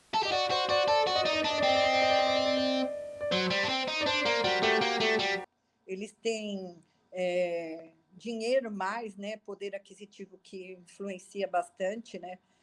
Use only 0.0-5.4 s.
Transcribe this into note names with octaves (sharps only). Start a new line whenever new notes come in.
A4
G4 D#5
F#4 D5
F#4 C5
F#4 D5
A4 D5
F#4 D5
D#5
D#4 D5
D#5
D4 D5
D#5
D5
C4 D#5
D5
D#5
D5
D#5
D5
D#5
D5
D#5
D5
D5
D5
F#3 C5
G3
D4
C4
D#4
D5
D4 C5
A#3 A#4
G3 F#4
A3 G4
A#3
A3
G3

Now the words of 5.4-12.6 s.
Eles têm é, dinheiro mais, né? Poder aquisitivo que influencia bastante, né?